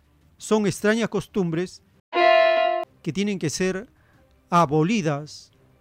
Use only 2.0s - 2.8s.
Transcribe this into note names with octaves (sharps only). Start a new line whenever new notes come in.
F4 E5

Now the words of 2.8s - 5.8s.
que tienen que ser abolidas